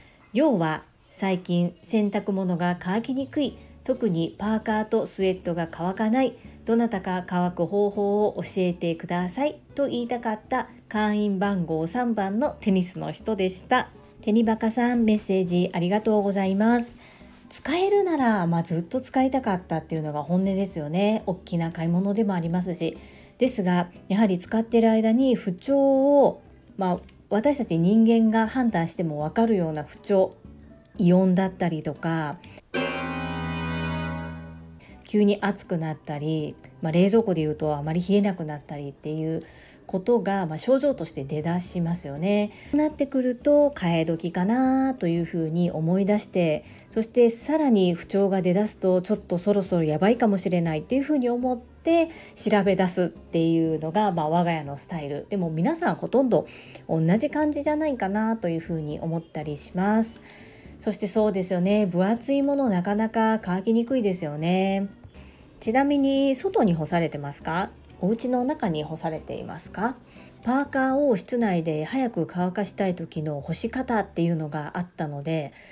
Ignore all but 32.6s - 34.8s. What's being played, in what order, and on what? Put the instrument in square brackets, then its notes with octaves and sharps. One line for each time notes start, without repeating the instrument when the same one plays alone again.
[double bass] E2 [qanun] C4 C#5 G5 [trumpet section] C#4 D#4 B4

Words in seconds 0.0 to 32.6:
要は最近洗濯物が乾きにくい。特にパーカーとスウェットが乾かない。どなたか乾く方法を教えてくださいと言いたかった会員番号3番のテニスの人でした。テニバカさんメッセージありがとうございます。使えるなら、まあ、ずっと使いたかったっていうのが本音ですよね。大きな買い物でもありますし。ですがやはり使ってる間に不調を、まあ、私たち人間が判断しても分かるような不調異音だったりとか